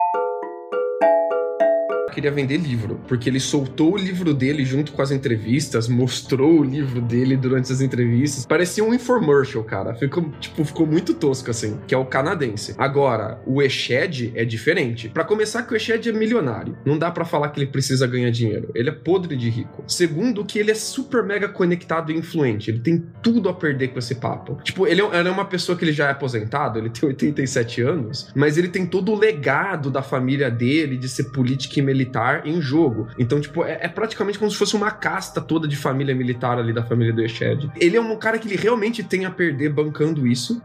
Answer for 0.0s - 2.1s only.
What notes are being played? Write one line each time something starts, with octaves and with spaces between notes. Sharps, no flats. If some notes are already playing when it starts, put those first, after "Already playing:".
Already playing: F5 A5
G#4 B4
F4
G#4 B4
D4 E5 G#5
G#4 B4
D4 E5
G#4 B4